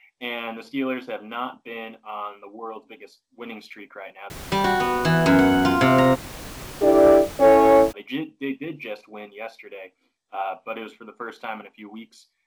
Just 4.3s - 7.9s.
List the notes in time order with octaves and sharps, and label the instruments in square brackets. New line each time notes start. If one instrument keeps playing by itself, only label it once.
[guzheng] G3
F#4
B3
E3
F#2
F#5
F4
C3
A#5
[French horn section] D4 E4 G4 A4 D5
C#4 E4 A4 C#5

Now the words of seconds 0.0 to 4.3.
And the Steelers have not been on the world's biggest winning streak right now.